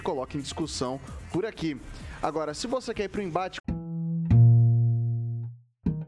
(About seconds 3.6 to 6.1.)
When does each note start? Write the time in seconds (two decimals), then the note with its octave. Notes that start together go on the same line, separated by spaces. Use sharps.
3.68 E3
4.30 A#2
5.86 D#3